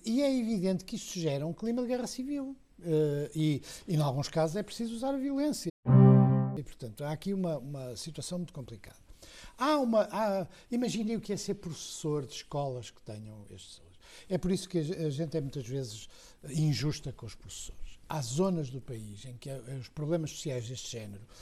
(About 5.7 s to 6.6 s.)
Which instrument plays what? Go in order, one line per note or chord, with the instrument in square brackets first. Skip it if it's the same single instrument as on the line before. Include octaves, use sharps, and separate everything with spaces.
[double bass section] C3 G3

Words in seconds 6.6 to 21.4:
E, portanto, há aqui uma, uma situação muito complicada. Há uma. Há, imaginem o que é ser professor de escolas que tenham estes É por isso que a gente é muitas vezes injusta com os professores. Há zonas do país em que os problemas sociais deste género